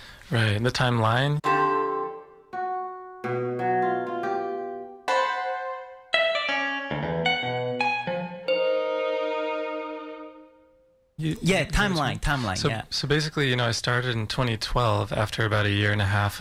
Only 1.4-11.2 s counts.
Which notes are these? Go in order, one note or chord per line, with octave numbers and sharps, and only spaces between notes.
F2 D3 C4 G4 A4
F#4
B2
F#3
F4
F4
G4
C5 F#5 A5 B5
E5
D5
C#4
D2
E2
F#5
B2
G#5
F3
D#4 A#4 C5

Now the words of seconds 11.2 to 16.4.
You, yeah, timeline, timeline. So, yeah. so basically, you know, I started in 2012 after about a year and a half